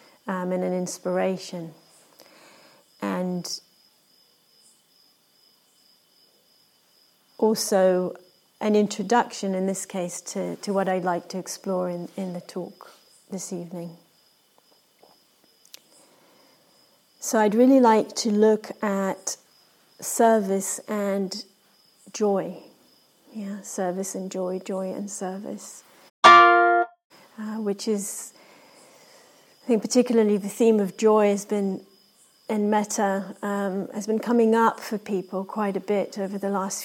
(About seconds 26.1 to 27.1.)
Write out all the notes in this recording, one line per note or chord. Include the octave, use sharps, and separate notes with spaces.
F4 A#4 F5 D6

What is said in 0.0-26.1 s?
um, and an inspiration. And also an introduction, in this case, to, to what I'd like to explore in, in the talk this evening. So I'd really like to look at service and joy. Yeah, service and joy, joy and service,